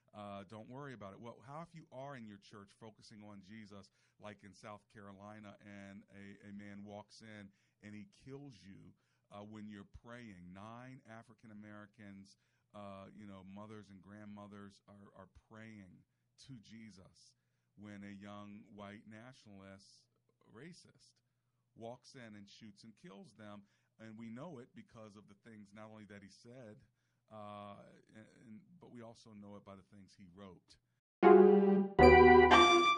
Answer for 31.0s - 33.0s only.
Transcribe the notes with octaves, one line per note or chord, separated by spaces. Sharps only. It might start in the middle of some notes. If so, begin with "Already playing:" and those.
G3 F4 F#4 G#4
D#2 B3 F#4 G4 B5 D7
F4 D6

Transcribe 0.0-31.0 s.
uh, don't worry about it"? Well, how if you are in your church focusing on Jesus, like in South Carolina, and a, a man walks in and he kills you uh, when you're praying? Nine African Americans, uh, you know, mothers and grandmothers are, are praying to Jesus when a young white nationalist racist walks in and shoots and kills them. And we know it because of the things not only that he said, uh, and, and, but we also know it by the things he wrote.